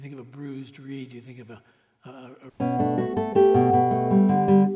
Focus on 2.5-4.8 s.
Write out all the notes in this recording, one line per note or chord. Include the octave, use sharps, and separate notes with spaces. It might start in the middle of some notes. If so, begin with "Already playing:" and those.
B2 C#4
A3 D4
A3 F#4
A3 A4
A3 G4
B2
B2
A3
G3
D3
G3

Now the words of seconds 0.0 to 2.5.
you think of a bruised reed, you think of a a, a,